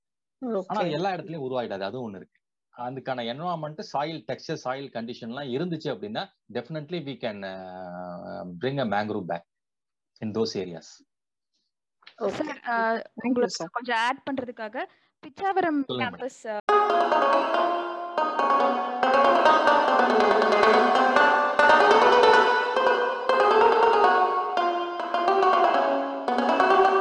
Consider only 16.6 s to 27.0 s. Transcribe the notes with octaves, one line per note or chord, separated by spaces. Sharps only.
G#4
F4
E4
D#4
C#4
E4
F4
D#4
C#4
C#4
B3
C4
C#4
F4
E4
D#4
D4
C4
B3
A3
G#3
A3
A3
G#3
A3
B3
C4
D4
D4
D#4
G#4
A4
B4
B4
A4
B4
C5
B4
C5
G#4
A4
A#4
A4
A#4
G#4
F#4
F4
E4
F4
G4
F#4
F4
E4
C#4
B3
C#4
E4
F#4
G4
G4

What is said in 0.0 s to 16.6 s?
ஆனா எல்லா இடத்துலயும் உருவாயிடாது. அதுவும் ஒண்ணு இருக்கு. அதுக்கான என்வரான்மெண்ட் சாயில் டெக்ஸ்டர் சாயில் கண்டிஷன்லாம் இருந்துச்சு அப்படின்னா definitely we can bring a mangrove back in those areas கொஞ்சம் ஆட் பண்றதுக்காக பிச்சாவரம் கேம்பஸ்